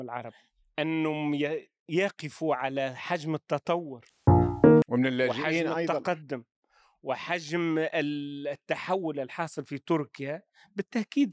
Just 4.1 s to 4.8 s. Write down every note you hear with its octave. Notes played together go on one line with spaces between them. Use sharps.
A#1
D#3 A#3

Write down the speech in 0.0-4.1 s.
العربي. أنهم يقفوا على حجم التطور